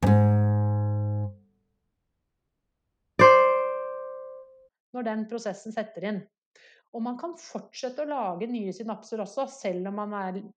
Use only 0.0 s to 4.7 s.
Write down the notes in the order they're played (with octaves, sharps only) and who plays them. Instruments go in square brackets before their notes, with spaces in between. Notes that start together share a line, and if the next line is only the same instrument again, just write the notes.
[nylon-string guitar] E2 G#2
[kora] C5 D5